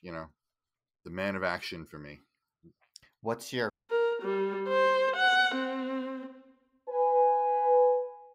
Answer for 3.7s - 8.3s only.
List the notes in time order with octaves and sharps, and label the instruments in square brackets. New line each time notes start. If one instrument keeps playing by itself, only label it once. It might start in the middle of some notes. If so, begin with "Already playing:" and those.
[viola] A#4
G3
C5
F#5
C4
[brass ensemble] B4 G#5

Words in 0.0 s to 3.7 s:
you know, the man of action for me. What's your